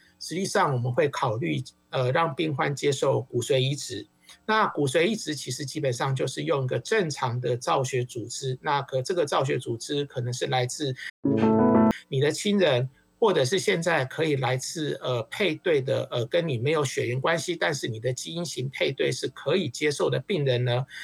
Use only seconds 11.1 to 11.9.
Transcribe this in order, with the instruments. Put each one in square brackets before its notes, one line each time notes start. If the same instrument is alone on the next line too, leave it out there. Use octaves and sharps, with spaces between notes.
[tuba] A2 [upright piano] C#3
[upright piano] A3
B3
A3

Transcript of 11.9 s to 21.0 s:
你的亲人。或者是现在可以来自呃配对的呃跟你没有血缘关系，但是你的基因型配对是可以接受的病人呢，